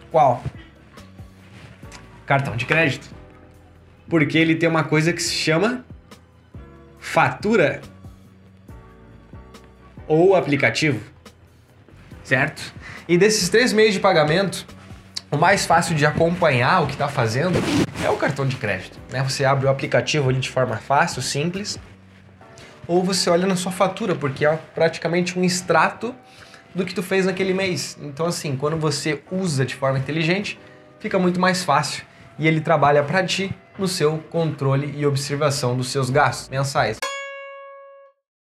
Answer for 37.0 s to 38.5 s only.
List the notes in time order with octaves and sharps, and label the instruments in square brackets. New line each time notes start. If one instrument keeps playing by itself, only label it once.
[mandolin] C#5